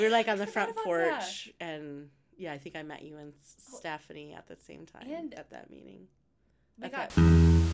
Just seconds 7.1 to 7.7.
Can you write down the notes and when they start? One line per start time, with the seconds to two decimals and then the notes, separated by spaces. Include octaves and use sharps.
7.17 E2